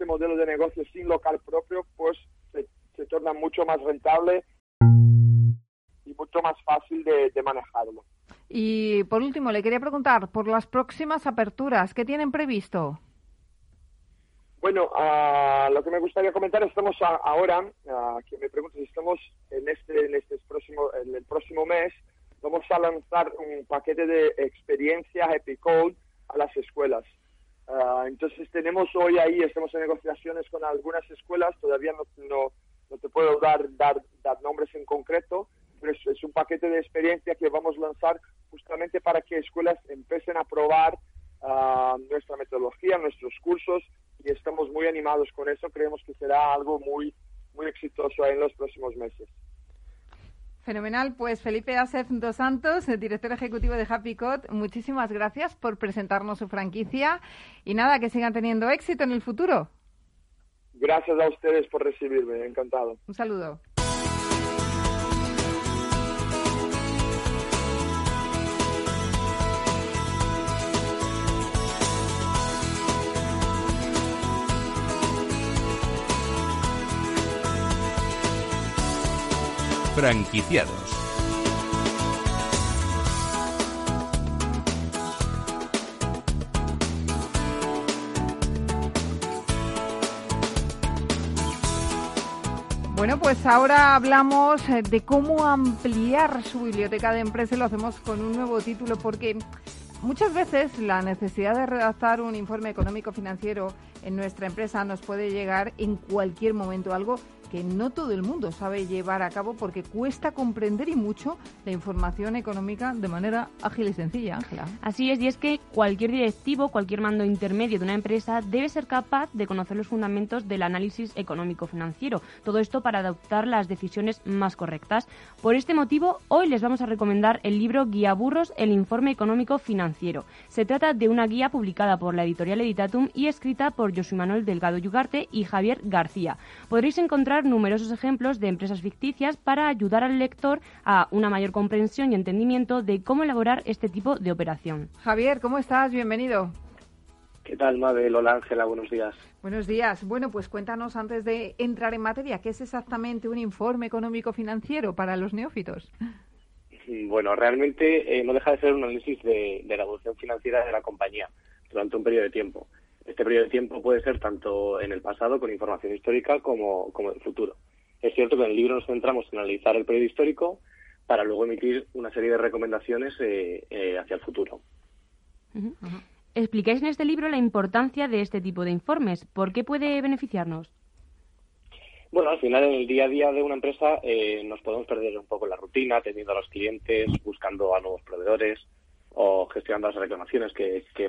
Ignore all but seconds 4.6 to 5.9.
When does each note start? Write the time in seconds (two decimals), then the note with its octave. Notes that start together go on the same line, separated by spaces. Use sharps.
4.81 A#2